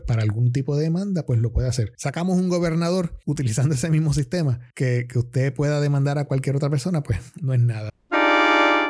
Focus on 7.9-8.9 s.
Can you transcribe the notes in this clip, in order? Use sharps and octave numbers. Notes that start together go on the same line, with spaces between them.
D4 D#4 F4 G4 G#4 D5